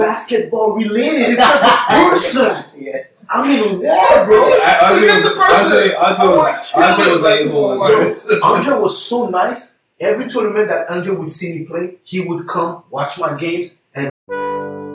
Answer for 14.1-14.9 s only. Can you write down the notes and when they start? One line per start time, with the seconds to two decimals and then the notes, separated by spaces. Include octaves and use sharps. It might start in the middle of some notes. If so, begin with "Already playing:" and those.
14.29 G2 D3 B4